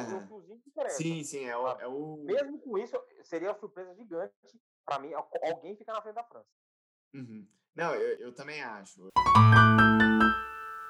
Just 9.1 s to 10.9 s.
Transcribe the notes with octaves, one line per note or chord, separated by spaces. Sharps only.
B5
C#6
A2 B5 D6
G6
D6 F#6
E6 G6
F#6 A6
E6 G6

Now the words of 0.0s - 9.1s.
o fiozinho que interessa. Sim, sim. É o, é o... Mesmo com isso, seria uma surpresa gigante para mim alguém ficar na frente da França. Uhum. Não, eu, eu, também acho.